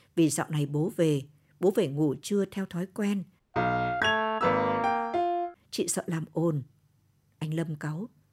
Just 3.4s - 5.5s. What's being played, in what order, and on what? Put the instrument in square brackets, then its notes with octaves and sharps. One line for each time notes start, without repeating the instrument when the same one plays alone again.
[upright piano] B1 [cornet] F5
[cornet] A3 [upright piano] G#6 F7
[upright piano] G#1 B4 E6 [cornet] A#3
[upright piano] G5
F4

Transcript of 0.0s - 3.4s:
vì dạo này bố về. Bố về ngủ trưa theo thói quen.